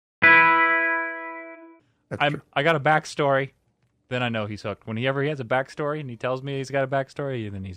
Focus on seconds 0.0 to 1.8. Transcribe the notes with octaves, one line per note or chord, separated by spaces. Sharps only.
E4 B4